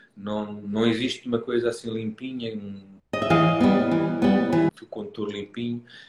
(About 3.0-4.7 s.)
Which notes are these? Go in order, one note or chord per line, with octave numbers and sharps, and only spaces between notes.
D#5
E5
E3 D#5 F5
G3 B3
E3
G3 B3
E3